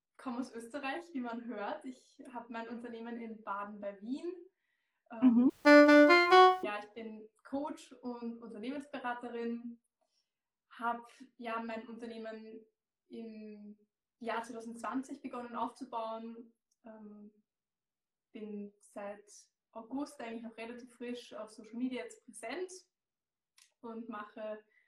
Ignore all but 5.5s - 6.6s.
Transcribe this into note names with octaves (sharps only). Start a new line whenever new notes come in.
D4
D4
F4
F#4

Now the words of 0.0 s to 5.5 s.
komme aus Österreich, wie man hört. Ich habe mein Unternehmen in Baden bei Wien. Ähm, mhm.